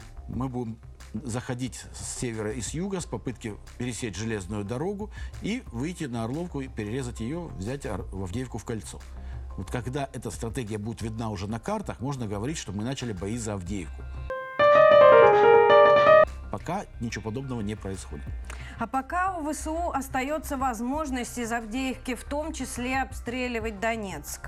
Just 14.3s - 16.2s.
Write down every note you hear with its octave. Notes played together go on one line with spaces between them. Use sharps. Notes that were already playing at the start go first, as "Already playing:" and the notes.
Already playing: C5
D5
D#5
D5
C5
A#4
G#4
G#4
A#4
A#4
D5
D5
D5
D#5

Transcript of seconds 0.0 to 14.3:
мы будем заходить с севера и с юга с попытки пересечь железную дорогу и выйти на Орловку и перерезать ее, взять Авдеевку в кольцо. Вот когда эта стратегия будет видна уже на картах, можно говорить, что мы начали бои за Авдеевку.